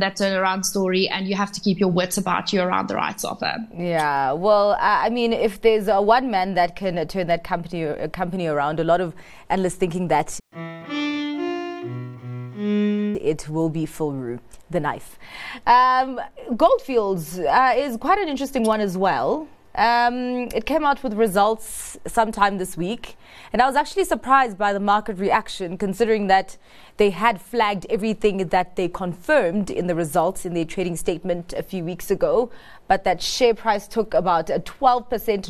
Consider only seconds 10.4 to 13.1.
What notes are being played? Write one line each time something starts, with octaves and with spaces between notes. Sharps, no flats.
E3
D4
F4
B2
B2
G#3